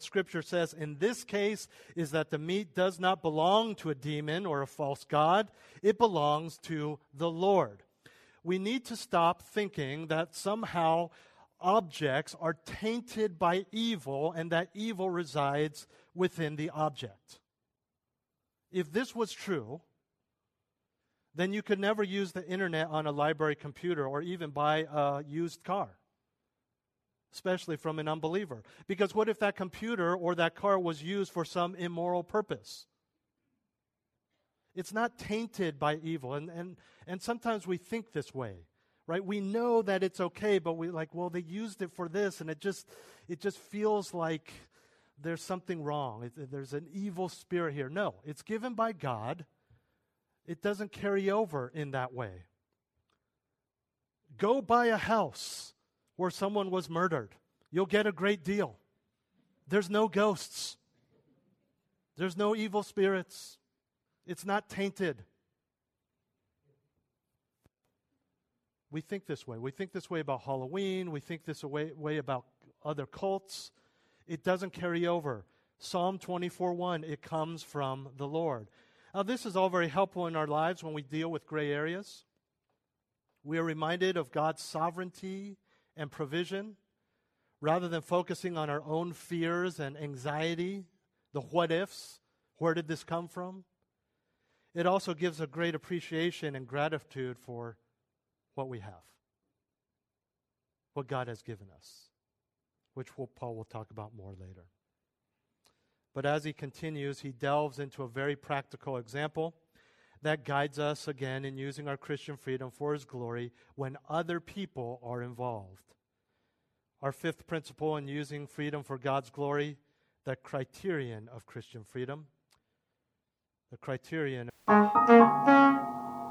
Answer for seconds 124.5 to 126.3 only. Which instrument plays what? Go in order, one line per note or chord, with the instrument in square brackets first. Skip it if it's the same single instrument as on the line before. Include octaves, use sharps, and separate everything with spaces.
[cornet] G#3 [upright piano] G#5 C#6
[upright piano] A#5 D#6
[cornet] A#3
[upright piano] G#5 C#6
[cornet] C#4